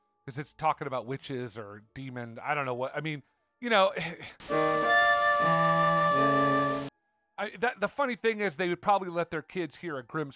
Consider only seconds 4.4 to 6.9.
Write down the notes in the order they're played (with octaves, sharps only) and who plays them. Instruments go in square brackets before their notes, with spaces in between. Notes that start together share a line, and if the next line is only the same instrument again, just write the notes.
[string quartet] D#3 [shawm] D5
[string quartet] F5 A6
E3
C#3 A3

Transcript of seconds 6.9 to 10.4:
I, that the funny thing is, they would probably let their kids hear a Grimm's